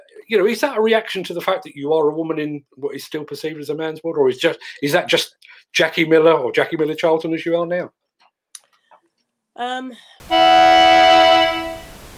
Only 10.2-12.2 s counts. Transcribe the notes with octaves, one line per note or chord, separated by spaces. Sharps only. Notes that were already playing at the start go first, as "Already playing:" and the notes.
E4 F#5